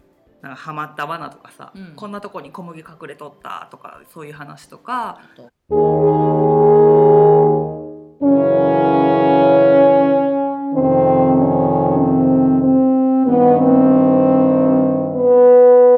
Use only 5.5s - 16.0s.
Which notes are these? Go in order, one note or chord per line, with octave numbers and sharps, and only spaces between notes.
D#2 D#3 G#4
G#4
G#4
F#2 C#3 E3 C#4
F2 C3 D#3 C4
C#4
C4
C4
G2 D#3 B3
C4
B3